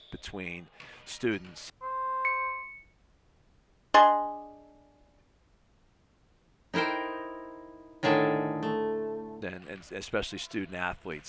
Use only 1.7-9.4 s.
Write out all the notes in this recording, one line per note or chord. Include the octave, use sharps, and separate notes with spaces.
C5
C#7
D4 G#4 D#5 C6
D#4 E4 A#4 C5 G5
A2 D3 D#3 G#4 A4 E5
A3